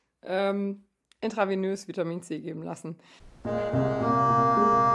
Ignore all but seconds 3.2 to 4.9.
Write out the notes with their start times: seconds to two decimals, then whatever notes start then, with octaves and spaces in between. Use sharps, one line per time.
3.45 A#2 G#3
3.73 C2 G#3
4.00 A#2 A#3
4.29 A#2
4.57 G#3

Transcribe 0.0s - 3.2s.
ähm, intravenös Vitamin C geben lassen.